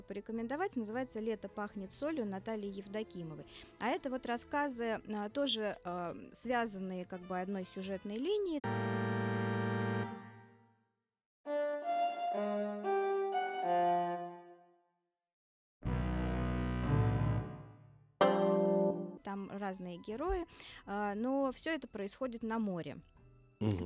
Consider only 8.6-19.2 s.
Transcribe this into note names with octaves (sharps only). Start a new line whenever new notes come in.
A2 G3 A#3
D4
F5
G#3
G4
F#5
F3
B1 B2 D#3
A1 D3
F3 G3 C4 D4 C5 D5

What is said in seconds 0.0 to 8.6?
порекомендовать, называется «Лето пахнет солью» Натальи Евдокимовой. А это вот рассказы а, тоже а, связанные как бы одной сюжетной линией,